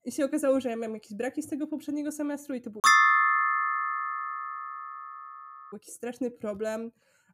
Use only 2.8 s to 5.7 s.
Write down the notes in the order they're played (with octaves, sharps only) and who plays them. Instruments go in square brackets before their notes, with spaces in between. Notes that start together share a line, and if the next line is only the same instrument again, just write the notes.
[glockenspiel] C#6 D#6 E6 A6 C7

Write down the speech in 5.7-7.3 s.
jakiś straszny problem.